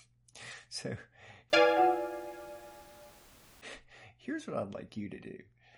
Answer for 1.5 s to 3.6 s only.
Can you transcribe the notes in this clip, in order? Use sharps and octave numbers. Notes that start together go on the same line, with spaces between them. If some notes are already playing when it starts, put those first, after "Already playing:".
E4 B4 D5 F5 G#5
F4 F#5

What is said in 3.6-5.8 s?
here's what I'd like you to do.